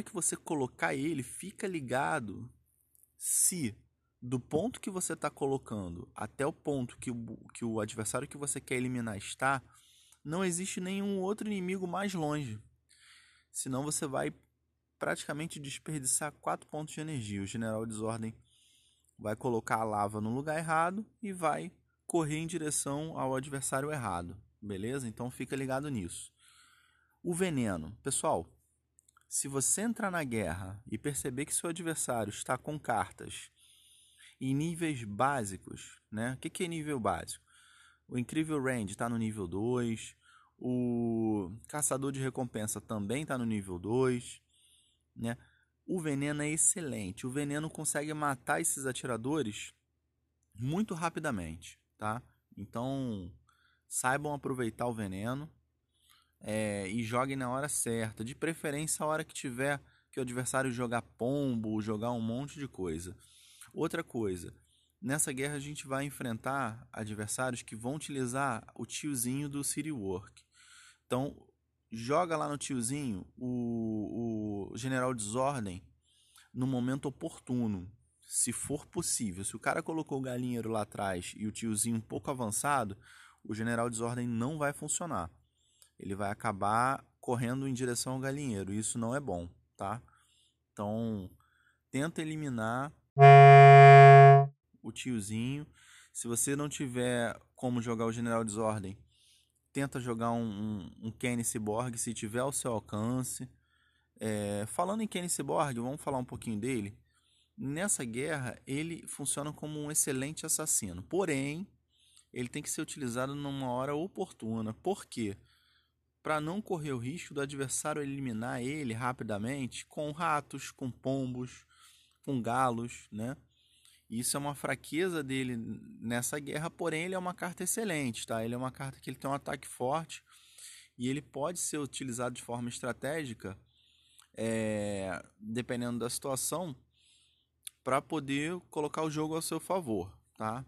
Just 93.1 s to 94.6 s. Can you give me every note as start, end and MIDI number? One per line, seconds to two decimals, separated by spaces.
93.19 94.41 49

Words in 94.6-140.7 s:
o tiozinho. Se você não tiver como jogar o General Desordem, tenta jogar um, um, um Kenny Cyborg se tiver ao seu alcance. É, falando em Kenny Cyborg, vamos falar um pouquinho dele. Nessa guerra, ele funciona como um excelente assassino. Porém, ele tem que ser utilizado numa hora oportuna. Por quê? Para não correr o risco do adversário eliminar ele rapidamente com ratos, com pombos, com galos, né? Isso é uma fraqueza dele nessa guerra, porém ele é uma carta excelente, tá? Ele é uma carta que ele tem um ataque forte e ele pode ser utilizado de forma estratégica, é, dependendo da situação, para poder colocar o jogo ao seu favor, tá?